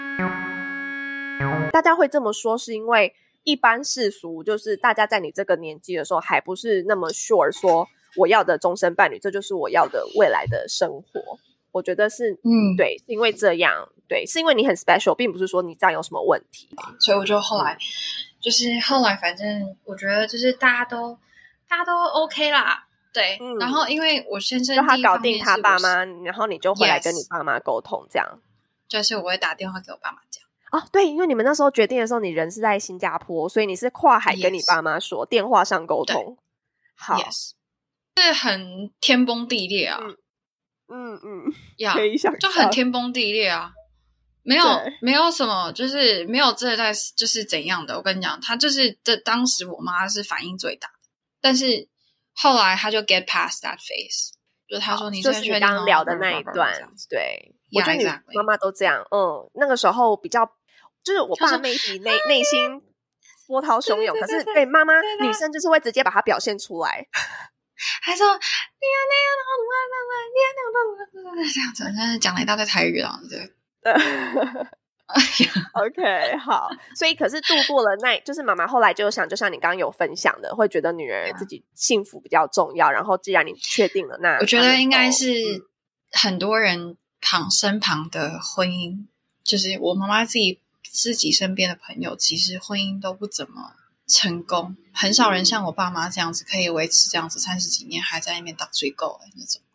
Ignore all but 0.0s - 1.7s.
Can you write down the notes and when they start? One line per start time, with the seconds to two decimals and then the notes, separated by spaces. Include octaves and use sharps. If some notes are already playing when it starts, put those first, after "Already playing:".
Already playing: C#4
0.19 F#3
1.40 C#3
1.52 D#3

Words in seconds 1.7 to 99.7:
大家会这么说，是因为一般世俗就是大家在你这个年纪的时候，还不是那么 sure 说我要的终身伴侣，这就是我要的未来的生活。我觉得是，嗯，对，是因为这样，对，是因为你很 special，并不是说你这样有什么问题。所以我就后来就是后来，反正我觉得就是大家都 大家都 OK 啦，对。嗯然后因为我先生就他搞定他爸妈，然后你就回来跟你爸妈沟通，这样。就是我会打电话给我爸妈讲。哦，对，因为你们那时候决定的时候，你人是在新加坡，所以你是跨海跟你爸妈说电话上沟通。好 Yes，是很天崩地裂啊，嗯嗯嗯， 呀就很天崩地裂啊，没有对没有什么，就是没有真的在就是怎样的。我跟你讲，他就是这当时我妈是反应最大的，但是 后来他就 get past that face，就是他说你就是你刚刚聊的那一段对，我觉得你妈妈都这样，嗯，那个时候比较，就是我爸他说 maybe 内内心 波涛汹涌，可是对妈妈女生就是会直接把它表现出来，还说你呀那样的话，你呀那样的这样子，真是讲了一大堆台语啊，对。OK，好，所以可是度过了那，就是妈妈后来就想，就像你刚刚有分享的，会觉得女儿自己幸福比较重要。然后既然你确定了，那我觉得应该是嗯很多人旁身旁的婚姻，就是我妈妈自己自己身边的朋友，其实婚姻都不怎么成功，很少人像我爸妈这样子可以维持这样子三十几年还在那边打追狗的那种。